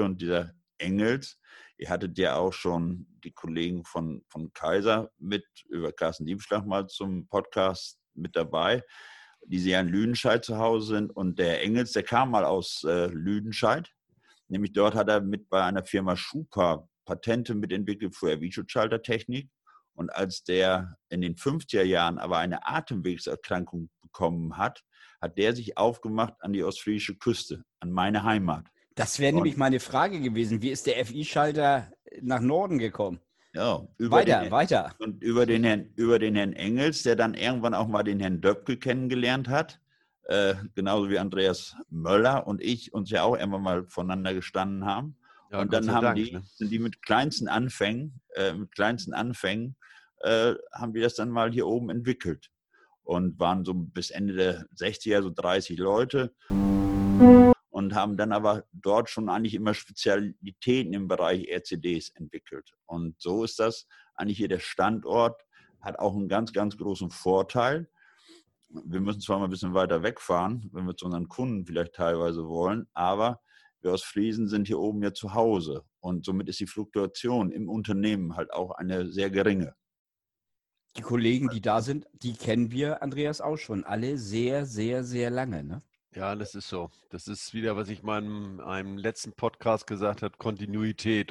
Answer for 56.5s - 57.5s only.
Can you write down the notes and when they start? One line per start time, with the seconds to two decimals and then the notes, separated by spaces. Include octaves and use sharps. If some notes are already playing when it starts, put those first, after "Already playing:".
Already playing: G2
57.19 B3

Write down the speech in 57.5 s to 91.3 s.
und haben dann aber dort schon eigentlich immer Spezialitäten im Bereich RCDs entwickelt. Und so ist das eigentlich hier der Standort, hat auch einen ganz, ganz großen Vorteil. Wir müssen zwar mal ein bisschen weiter wegfahren, wenn wir zu unseren Kunden vielleicht teilweise wollen, aber wir aus Friesen sind hier oben ja zu Hause und somit ist die Fluktuation im Unternehmen halt auch eine sehr geringe. Die Kollegen, die da sind, die kennen wir, Andreas, auch schon alle sehr, sehr, sehr lange. Ne? Ja, das ist so. Das ist wieder, was ich meinem einem letzten Podcast gesagt habe, Kontinuität.